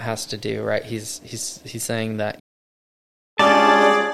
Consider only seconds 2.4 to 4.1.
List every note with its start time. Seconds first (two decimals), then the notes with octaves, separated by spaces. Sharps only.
3.39 G#3 C#4 D4 F4 G4 G#4 D5 A5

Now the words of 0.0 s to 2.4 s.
has to do, right? He's he's he's saying that,